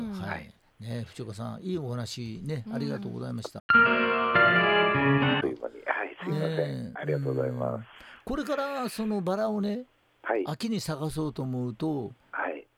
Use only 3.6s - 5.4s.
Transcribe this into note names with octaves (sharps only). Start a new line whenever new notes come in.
A#3 F6
F#4 A#4 C5 D5 E5
F3 D5 F5 F6
G#3 E4 G#4 D5
C#3
C4 D4 C5 F#5